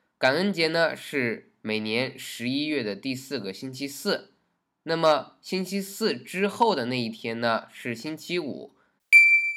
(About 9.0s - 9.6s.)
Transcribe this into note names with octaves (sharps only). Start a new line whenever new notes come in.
D7